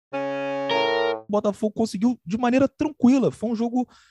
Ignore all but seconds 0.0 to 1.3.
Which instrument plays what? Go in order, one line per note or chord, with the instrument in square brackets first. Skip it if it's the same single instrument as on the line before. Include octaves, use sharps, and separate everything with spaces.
[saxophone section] C#3 C#4
[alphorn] A2 [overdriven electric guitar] A#4